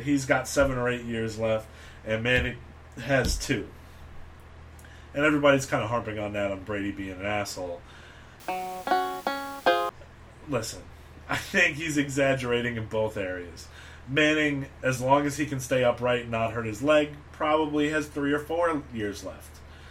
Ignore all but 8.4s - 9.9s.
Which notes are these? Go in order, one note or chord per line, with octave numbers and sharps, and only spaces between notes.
F#3
C#4 F#4
C#4
F4 G#4 C5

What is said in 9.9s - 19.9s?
Listen, I think he's exaggerating in both areas. Manning, as long as he can stay upright and not hurt his leg, probably has three or four years left.